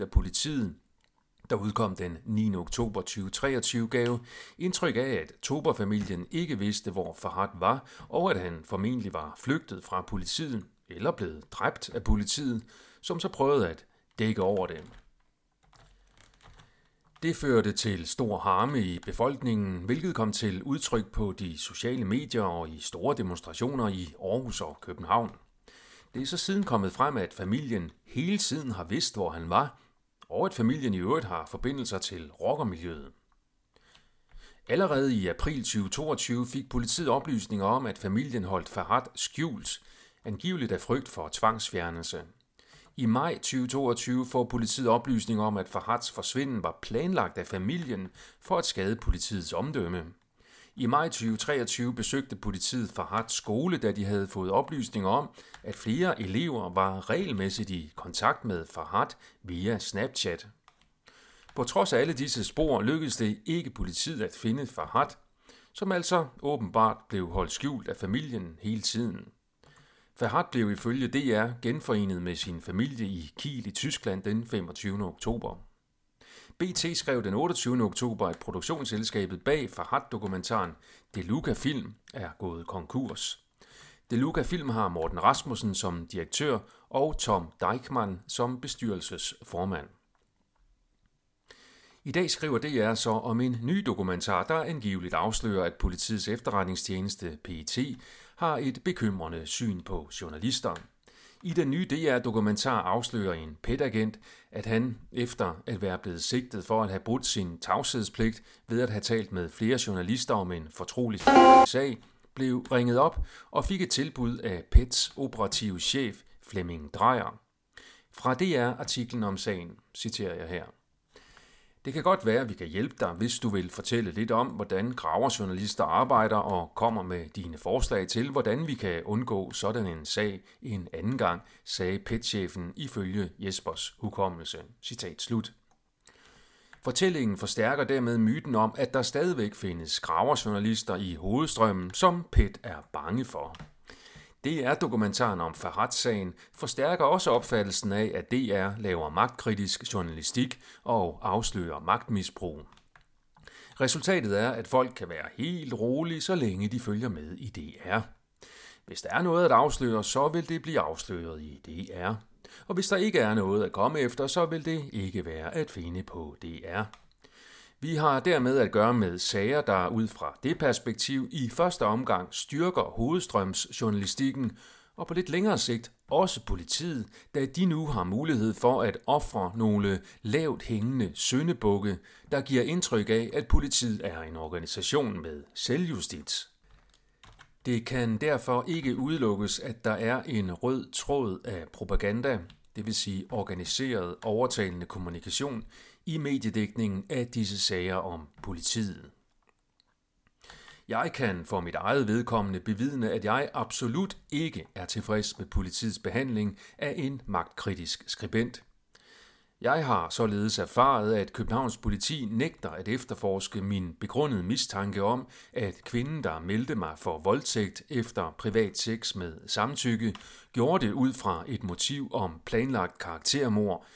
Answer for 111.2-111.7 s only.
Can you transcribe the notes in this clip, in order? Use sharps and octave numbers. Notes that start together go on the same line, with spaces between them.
C#4
C4 F4